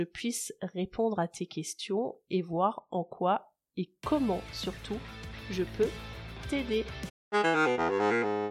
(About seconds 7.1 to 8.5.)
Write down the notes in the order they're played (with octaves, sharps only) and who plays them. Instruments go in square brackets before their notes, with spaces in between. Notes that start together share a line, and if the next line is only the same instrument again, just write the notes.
[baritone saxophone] G#3
E3
D#3
B2
E2
G2
G#2
A#2
G#2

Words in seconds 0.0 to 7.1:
puisse répondre à tes questions et voir en quoi et comment surtout je peux t'aider.